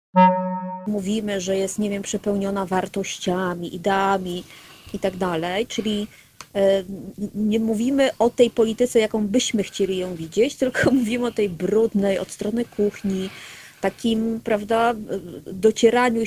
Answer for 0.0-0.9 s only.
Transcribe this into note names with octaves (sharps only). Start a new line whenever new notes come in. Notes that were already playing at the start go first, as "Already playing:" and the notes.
F#3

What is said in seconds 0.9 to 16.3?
mówimy, że jest, nie wiem, przepełniona wartościami, ideami i tak dalej, czyli E, nie mówimy o tej polityce, jaką byśmy chcieli ją widzieć, tylko mówimy o tej brudnej, od strony kuchni, takim, prawda, docieraniu